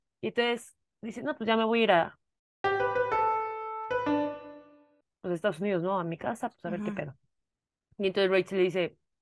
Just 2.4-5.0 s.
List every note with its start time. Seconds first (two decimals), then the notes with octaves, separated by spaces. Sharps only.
2.64 G4
2.80 B4
2.95 B4
3.12 A4
3.91 B4
4.06 D4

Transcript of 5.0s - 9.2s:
los Estados Unidos, ¿no? A mi casa, pues a ver qué pedo. Y entonces Rachel le dice,